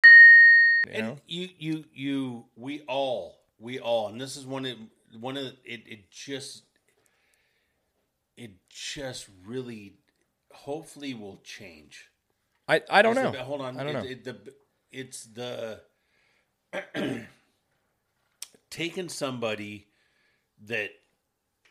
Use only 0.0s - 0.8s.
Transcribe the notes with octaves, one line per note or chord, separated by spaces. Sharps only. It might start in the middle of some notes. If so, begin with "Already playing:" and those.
A#6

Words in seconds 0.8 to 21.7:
You And know? you, you, you, we all, we all, and this is one of one of it. It just, it just really, hopefully, will change. I, I don't know. The- hold on. I don't it, know. It, the, it's the taking somebody that